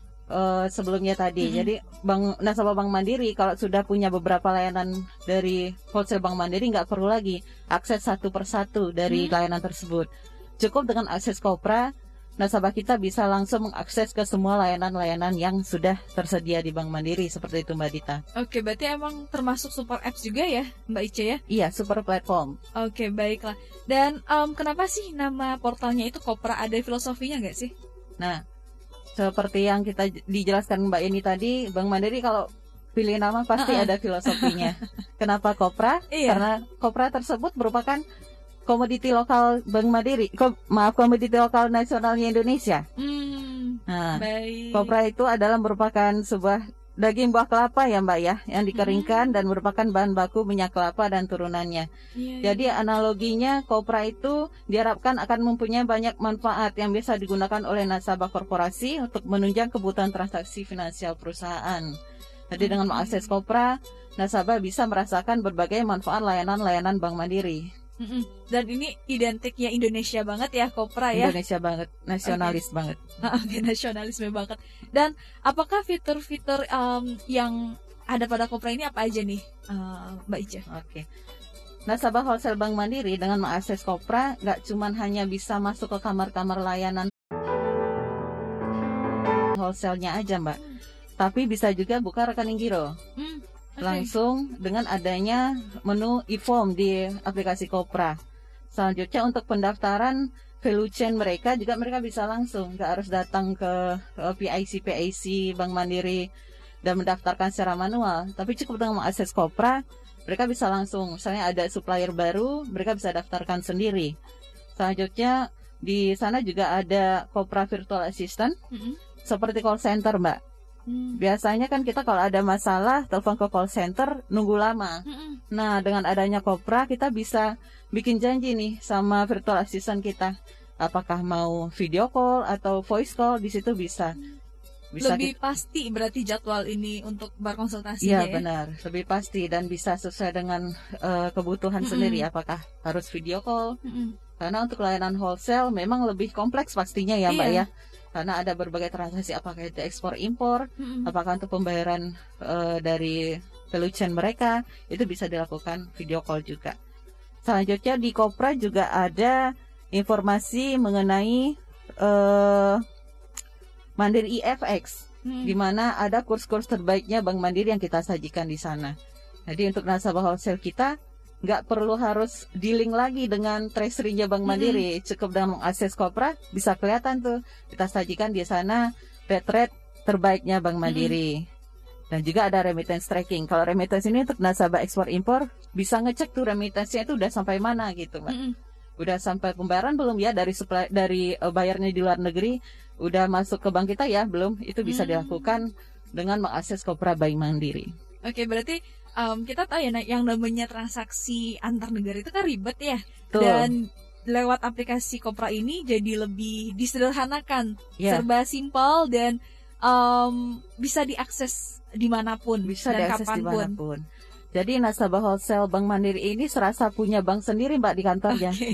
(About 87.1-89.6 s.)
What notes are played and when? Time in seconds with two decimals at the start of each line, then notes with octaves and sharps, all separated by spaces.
87.31 E2 A4
87.47 G4 B4
87.53 A3
87.64 A4
87.74 E2
87.80 G4
87.96 B2
88.18 E2
88.39 A3
88.61 A2
88.82 C4
89.04 A2
89.25 G3 A4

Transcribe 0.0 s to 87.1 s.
eh, sebelumnya tadi. Mhm. Jadi Bank nasabah Bank Mandiri kalau sudah punya beberapa layanan dari wholesale Bank Mandiri nggak perlu lagi akses satu persatu dari Mhm. layanan tersebut. Cukup dengan akses Kopra, nasabah kita bisa langsung mengakses ke semua layanan-layanan yang sudah tersedia di Bank Mandiri seperti itu Mbak Dita. Oke, berarti emang termasuk super apps juga ya, Mbak Ice ya? Iya, super platform. Oke, baiklah. Dan em, kenapa sih nama portalnya itu Kopra? Ada filosofinya nggak sih? Nah, seperti yang kita dijelaskan Mbak ini tadi, Bank Mandiri kalau pilih nama pasti Uh-uh. ada filosofinya. Kenapa Kopra? Iya. Karena Kopra tersebut merupakan komoditi lokal Bank Mandiri. Ko- maaf, komoditi lokal nasionalnya Indonesia. Hmm, Nah, baik. Kopra itu adalah merupakan sebuah daging buah kelapa ya Mbak ya, yang dikeringkan dan merupakan bahan baku minyak kelapa dan turunannya. Iya, Jadi analoginya kopra itu diharapkan akan mempunyai banyak manfaat yang bisa digunakan oleh nasabah korporasi untuk menunjang kebutuhan transaksi finansial perusahaan. Jadi dengan mengakses kopra, nasabah bisa merasakan berbagai manfaat layanan-layanan Bank Mandiri. Mm-mm. Dan ini identiknya Indonesia banget ya, Kopra ya. Indonesia banget, nasionalis banget. Oke, nasionalisme banget. Dan apakah fitur-fitur em, yang ada pada Kopra ini apa aja nih, eh, Mbak Ica? Oke. Nasabah wholesale Bank Mandiri dengan mengakses Kopra nggak cuman hanya bisa masuk ke kamar-kamar layanan